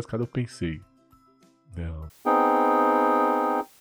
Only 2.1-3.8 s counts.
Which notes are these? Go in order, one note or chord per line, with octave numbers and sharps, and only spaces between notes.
B3 C4 D#4 G#4 G5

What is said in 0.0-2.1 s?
escada eu pensei, não,